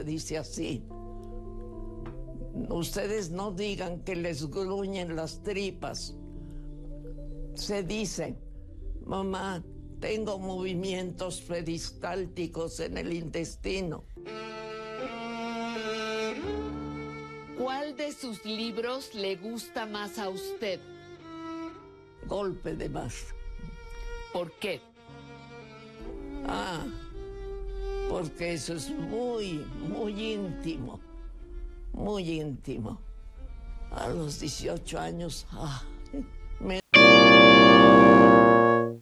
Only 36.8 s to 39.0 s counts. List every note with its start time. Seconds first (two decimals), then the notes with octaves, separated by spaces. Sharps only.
36.95 C2 A#2 C#5 D5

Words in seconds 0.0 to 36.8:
dice así. Ustedes no digan que les gruñen las tripas. Se dice, mamá, tengo movimientos peristálticos en el intestino. ¿Cuál de sus libros le gusta más a usted? Golpe de mar. ¿Por qué? Ah, porque eso es muy, muy íntimo, muy íntimo. A los 18 años, ah, me